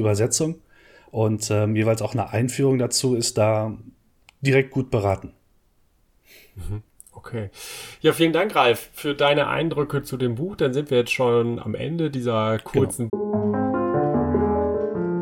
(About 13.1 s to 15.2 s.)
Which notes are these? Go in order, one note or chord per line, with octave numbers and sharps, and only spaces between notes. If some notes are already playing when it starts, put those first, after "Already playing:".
G#3
G#2
C4
F4
D3
E2
G#3
D4
A3
F3